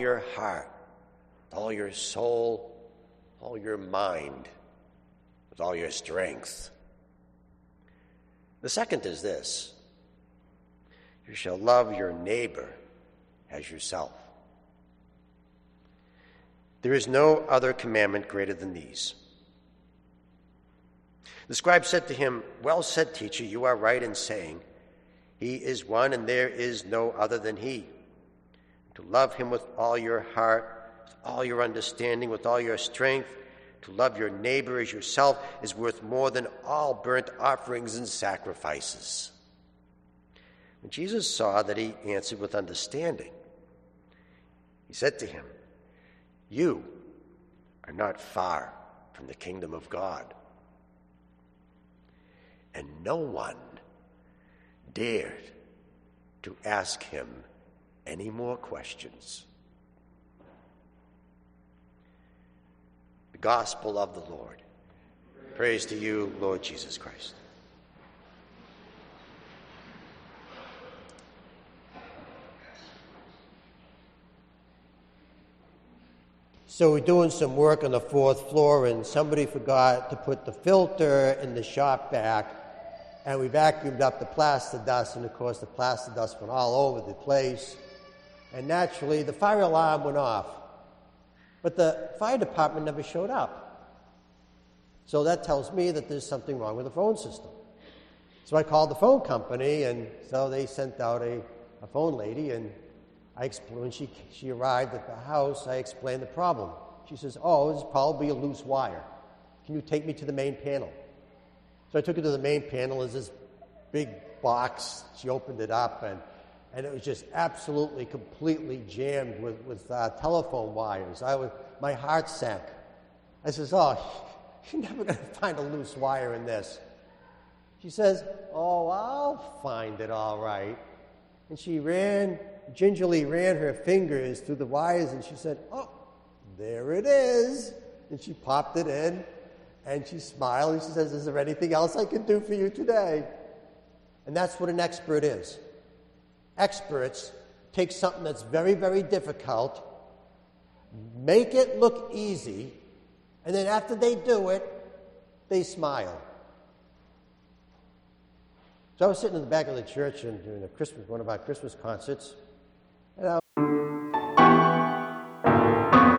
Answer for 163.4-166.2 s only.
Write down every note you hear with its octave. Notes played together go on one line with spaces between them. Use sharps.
D3
A5
E3 B3 G4 F#5 C#6
A1 D2 A#3
F2 B3 C4 C#6 D#6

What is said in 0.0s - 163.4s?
your heart, with all your soul, with all your mind, with all your strength. The second is this you shall love your neighbor as yourself. There is no other commandment greater than these. The scribe said to him, Well said, teacher, you are right in saying, He is one and there is no other than He. To love Him with all your heart, with all your understanding, with all your strength, to love your neighbor as yourself is worth more than all burnt offerings and sacrifices. When Jesus saw that he answered with understanding, he said to him, you are not far from the kingdom of God. And no one dared to ask him any more questions. The Gospel of the Lord. Praise to you, Lord Jesus Christ. So we're doing some work on the fourth floor, and somebody forgot to put the filter in the shop vac, and we vacuumed up the plaster dust, and of course the plaster dust went all over the place. And naturally, the fire alarm went off, but the fire department never showed up. So that tells me that there's something wrong with the phone system. So I called the phone company, and so they sent out a, a phone lady, and I explained, when she, she arrived at the house, I explained the problem. She says, Oh, this is probably a loose wire. Can you take me to the main panel? So I took her to the main panel. There's this big box. She opened it up, and, and it was just absolutely, completely jammed with, with uh, telephone wires. I was, my heart sank. I says, Oh, you're never going to find a loose wire in this. She says, Oh, I'll find it all right. And she ran gingerly ran her fingers through the wires and she said, Oh, there it is. And she popped it in and she smiled and she says, Is there anything else I can do for you today? And that's what an expert is. Experts take something that's very, very difficult, make it look easy, and then after they do it, they smile. So I was sitting in the back of the church and during a Christmas, one of our Christmas concerts, and I